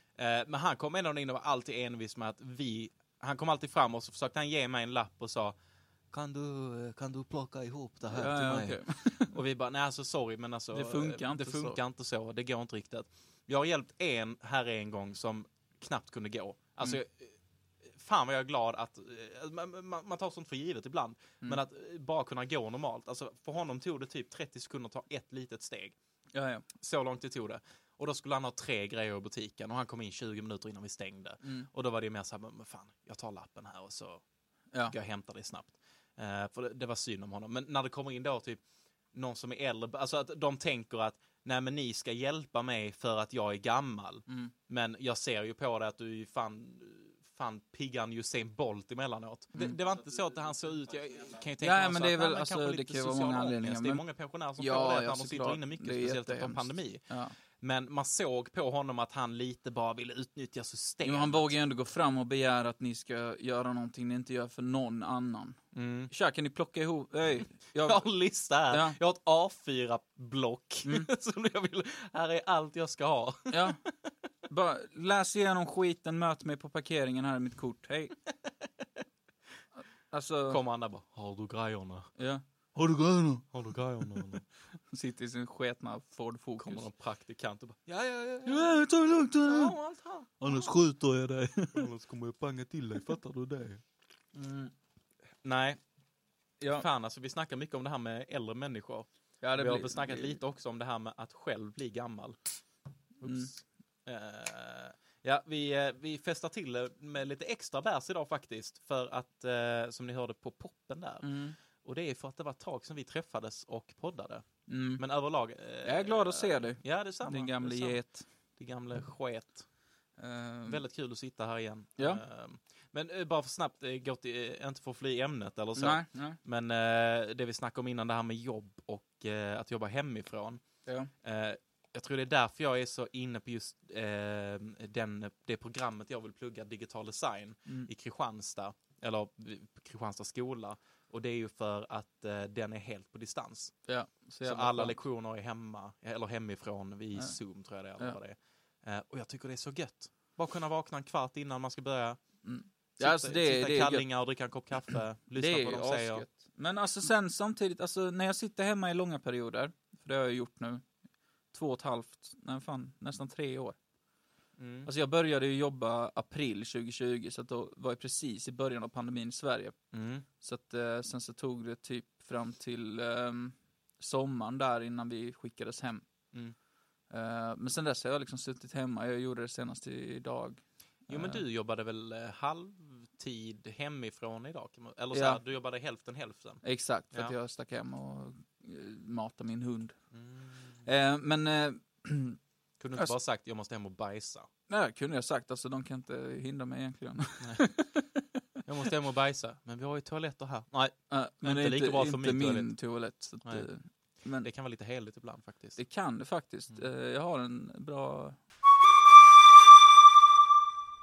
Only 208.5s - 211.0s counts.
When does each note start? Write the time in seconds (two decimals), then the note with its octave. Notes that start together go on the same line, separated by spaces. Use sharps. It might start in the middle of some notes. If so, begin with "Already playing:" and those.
208.64 C#6
208.80 C#6
208.85 D6
209.06 D6